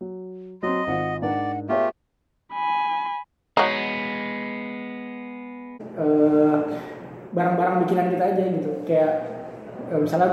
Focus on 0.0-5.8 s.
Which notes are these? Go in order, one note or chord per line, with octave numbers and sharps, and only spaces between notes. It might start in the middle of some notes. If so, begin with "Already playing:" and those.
F#3
F#3 C4 D#5 C6
G#1 F4 F#5
G#2 D4 A#4 D5 F#5
A3 B3 F4 G4 G#4 C#5 E5
G#5 B5
F#3 G#3 B3 D#4